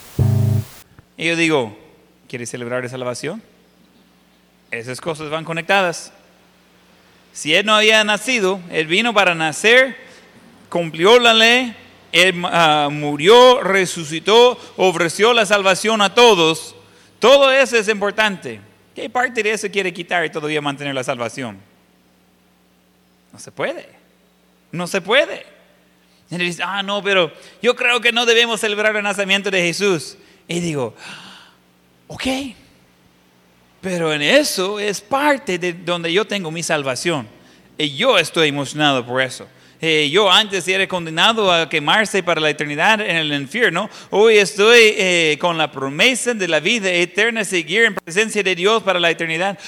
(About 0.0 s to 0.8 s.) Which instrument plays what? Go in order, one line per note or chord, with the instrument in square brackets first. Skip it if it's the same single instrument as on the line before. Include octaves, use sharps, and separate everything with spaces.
[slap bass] G#2 C3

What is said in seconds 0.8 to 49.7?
Y yo digo, ¿quieres celebrar la salvación? Esas cosas van conectadas. Si Él no había nacido, Él vino para nacer cumplió la ley, ah, murió, resucitó, ofreció la salvación a todos. Todo eso es importante. ¿Qué parte de eso quiere quitar y todavía mantener la salvación? No se puede. No se puede. Y dice, ah, no, pero yo creo que no debemos celebrar el nacimiento de Jesús. Y digo, ok, pero en eso es parte de donde yo tengo mi salvación. Y yo estoy emocionado por eso. Eh, yo antes era condenado a quemarse para la eternidad en el infierno. Hoy estoy eh, con la promesa de la vida eterna, seguir en presencia de Dios para la eternidad.